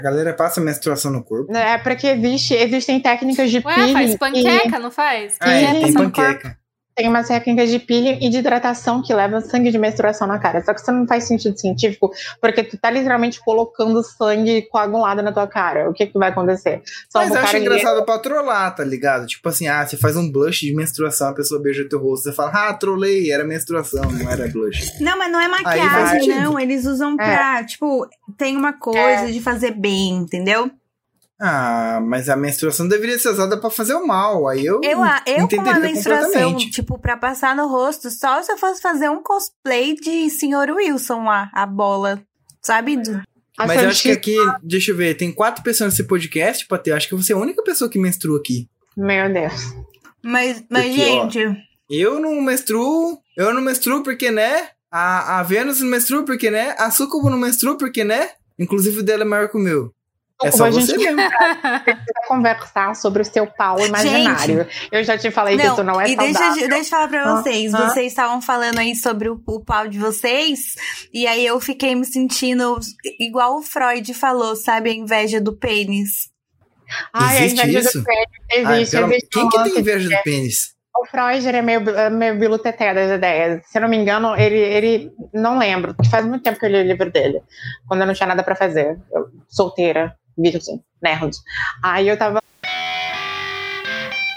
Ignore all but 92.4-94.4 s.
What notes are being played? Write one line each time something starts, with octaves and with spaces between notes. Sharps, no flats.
E4 F#5
G4 G#5
A3 C5
G5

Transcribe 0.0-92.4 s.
galera passa menstruação no corpo. É porque existe, existem técnicas de Ué, peeling. faz e- panqueca, não faz? Ah, é, tem panqueca. Tem umas técnicas de peeling e de hidratação que levam sangue de menstruação na cara. Só que isso não faz sentido científico, porque tu tá literalmente colocando sangue coagulado na tua cara. O que que vai acontecer? Só Mas eu acho engraçado pra trollar, tá ligado? Tipo assim, ah, você faz um blush de menstruação, a pessoa beija teu rosto, você fala, ah, trolei, era menstruação, não era blush. Não, mas não é maquiagem, não. Eles usam pra, tipo, tem uma coisa de fazer bem, entendeu? Ah, mas a menstruação deveria ser usada pra fazer o mal. Aí eu, Eu, a- eu com a menstruação, completamente. tipo, pra passar no rosto, só se eu fosse fazer um cosplay de Sr. Wilson lá, a bola. Sabe? Mas eu acho que aqui, deixa eu ver, tem quatro pessoas nesse podcast, Patê. Acho que você é a única pessoa que menstrua aqui. Meu Deus. Mas, mas Porque, ó, gente, Eu não menstruo, eu não menstruo porque, né? A, a Vênus não menstrua porque, né? A Sucubo não menstrua porque, né? Inclusive o dela é maior que o meu. É só a você gente mesmo. precisa conversar sobre o seu pau imaginário. Eu já te falei que isso não é e deixa, saudável. de- deixa eu falar pra Ah, vocês. ah. Vocês estavam falando aí sobre o, o pau de vocês. E aí eu fiquei me sentindo igual o Freud falou, sabe? A inveja do pênis. Ai, a Existe inveja do isso? pênis. Ai, Existe, pelo- existe Quem que tem inveja do pênis? O Freud ele é meio, é meio biluteté das ideias. Se eu não me engano, ele, ele não lembro, porque faz muito tempo que eu li o livro dele, quando eu não tinha nada pra fazer. Eu, solteira, virgem, nerd. Aí eu tava